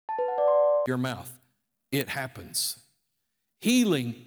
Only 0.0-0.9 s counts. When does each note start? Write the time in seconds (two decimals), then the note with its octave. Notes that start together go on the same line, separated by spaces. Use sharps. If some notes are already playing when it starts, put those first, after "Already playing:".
0.09 A5
0.19 B4
0.28 F#5
0.38 D5
0.48 C6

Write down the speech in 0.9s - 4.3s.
your mouth. It happens. Healing